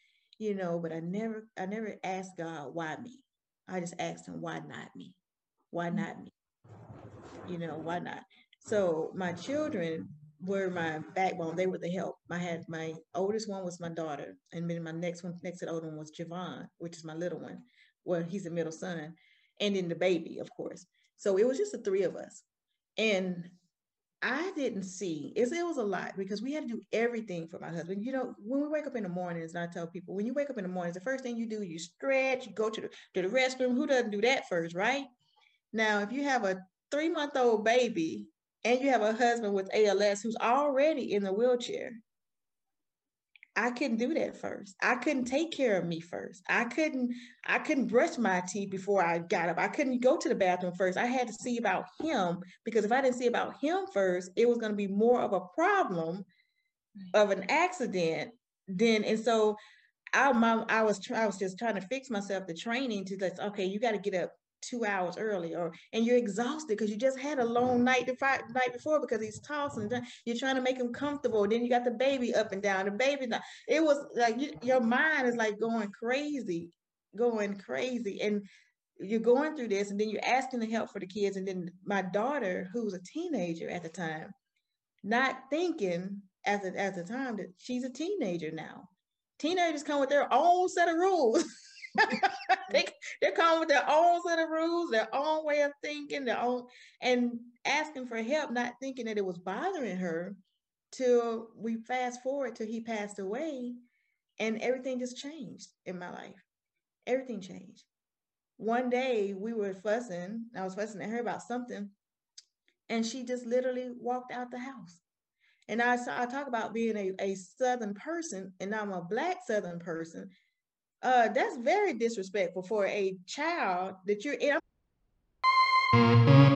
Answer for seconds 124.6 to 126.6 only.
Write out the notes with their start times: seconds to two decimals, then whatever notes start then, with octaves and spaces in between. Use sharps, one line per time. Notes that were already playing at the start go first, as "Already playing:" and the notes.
125.44 C6
125.93 A#2
126.27 C#3